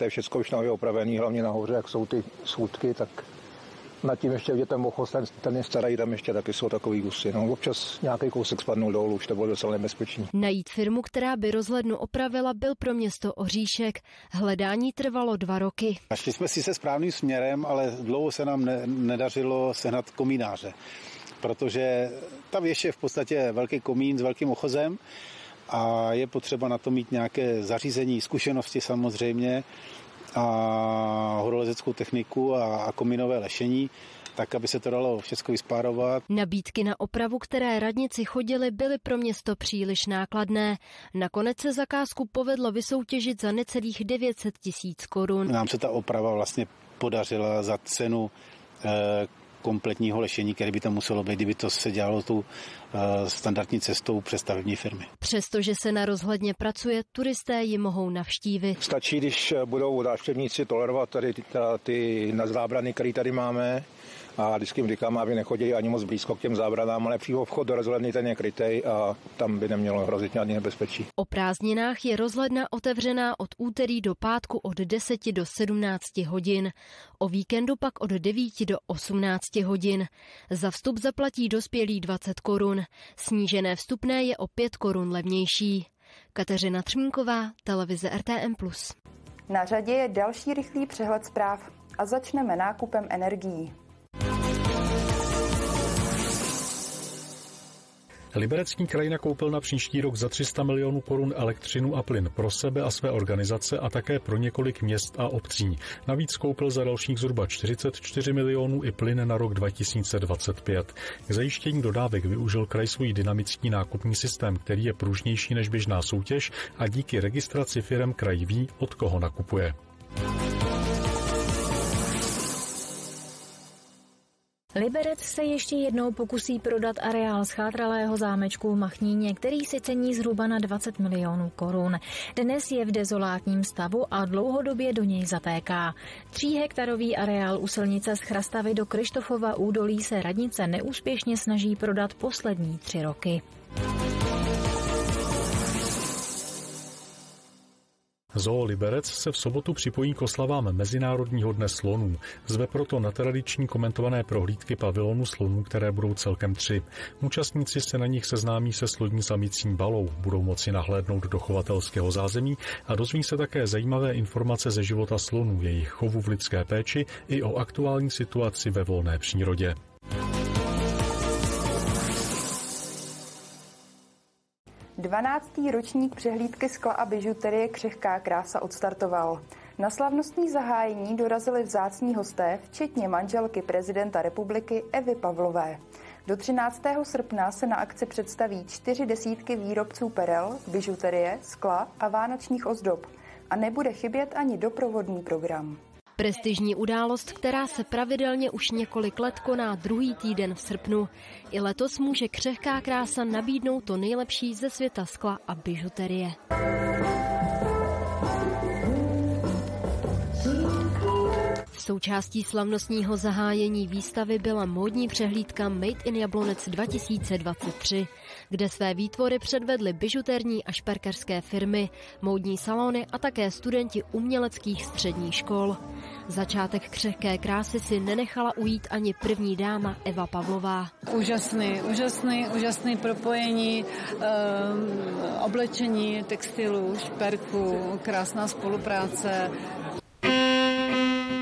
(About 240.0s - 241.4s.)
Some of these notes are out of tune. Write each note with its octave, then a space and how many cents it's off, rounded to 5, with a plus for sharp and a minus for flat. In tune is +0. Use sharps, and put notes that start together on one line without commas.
C4 -20
C4 -40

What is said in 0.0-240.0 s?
to je všechno už nově opravené, hlavně nahoře, jak jsou ty schůdky, tak nad tím ještě vidět ten mochos, ten, ten je starý, tam ještě taky jsou takový kusy. No, občas nějaký kousek spadnul dolů, už to bylo docela nebezpečný. Najít firmu, která by rozhlednu opravila, byl pro město oříšek. Hledání trvalo dva roky. Našli jsme si se správným směrem, ale dlouho se nám ne, nedařilo sehnat komínáře, protože ta věž je v podstatě velký komín s velkým ochozem a je potřeba na to mít nějaké zařízení, zkušenosti samozřejmě a horolezeckou techniku a, a kominové lešení. tak aby se to dalo všechno vyspárovat. Nabídky na opravu, které radnici chodily, byly pro město příliš nákladné. Nakonec se zakázku povedlo vysoutěžit za necelých 900 tisíc korun. Nám se ta oprava vlastně podařila za cenu eh, kompletního lešení, které by tam muselo být, kdyby to se dělalo uh, standardní cestou přes stavební firmy. Přestože se na rozhledně pracuje, turisté ji mohou navštívit. Stačí, když budou návštěvníci tolerovat tady ty, ty nadzábrany, které tady máme, a vždycky jim říkám, aby nechodili ani moc blízko k těm zábranám, ale přímo vchod do rozhledny ten je krytej a tam by nemělo hrozit žádný nebezpečí. O prázdninách je rozhledna otevřená od úterý do pátku od 10 do 17 hodin, o víkendu pak od 9 do 18 hodin. Za vstup zaplatí dospělý 20 korun, snížené vstupné je o 5 korun levnější. Kateřina Třmínková, televize RTM+. Na řadě je další rychlý přehled zpráv a začneme nákupem energií. Liberecký kraj nakoupil na příští rok za 300 milionů korun elektřinu a plyn pro sebe a své organizace a také pro několik měst a obcí. Navíc koupil za dalších zhruba 44 milionů i plyn na rok 2025. K zajištění dodávek využil kraj svůj dynamický nákupní systém, který je pružnější než běžná soutěž a díky registraci firem kraj ví, od koho nakupuje. Liberec se ještě jednou pokusí prodat areál schátralého zámečku v Machníně, který si cení zhruba na 20 milionů korun. Dnes je v dezolátním stavu a dlouhodobě do něj zatéká. Tříhektarový areál u silnice z Chrastavy do Krištofova údolí se radnice neúspěšně snaží prodat poslední tři roky. Zoo Liberec se v sobotu připojí k oslavám Mezinárodního dne slonů. Zve proto na tradiční komentované prohlídky pavilonu slonů, které budou celkem tři. Účastníci se na nich seznámí se slodní samicím balou, budou moci nahlédnout do chovatelského zázemí a dozví se také zajímavé informace ze života slonů, jejich chovu v lidské péči i o aktuální situaci ve volné přírodě. 12. ročník přehlídky skla a bižuterie Křehká krása odstartoval. Na slavnostní zahájení dorazili vzácní hosté, včetně manželky prezidenta republiky Evy Pavlové. Do 13. srpna se na akci představí čtyři desítky výrobců perel, bižuterie, skla a vánočních ozdob. A nebude chybět ani doprovodný program. Prestižní událost, která se pravidelně už několik let koná druhý týden v srpnu. I letos může křehká krása nabídnout to nejlepší ze světa skla a bižuterie. Součástí slavnostního zahájení výstavy byla módní přehlídka Made in Jablonec 2023, kde své výtvory předvedly bižuterní a šperkarské firmy, módní salony a také studenti uměleckých středních škol. Začátek křehké krásy si nenechala ujít ani první dáma Eva Pavlová. Úžasný, úžasný, úžasný propojení um, oblečení, textilu, šperku, krásná spolupráce,